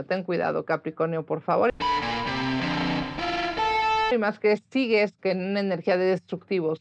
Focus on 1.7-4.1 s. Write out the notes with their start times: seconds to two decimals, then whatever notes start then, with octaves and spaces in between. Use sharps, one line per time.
1.81 D3 B5
2.02 A#2
2.27 C3
2.61 F2 D3
3.19 E4 F4
3.58 A4 A5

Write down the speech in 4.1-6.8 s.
Y más que sigues que en una energía de destructivos.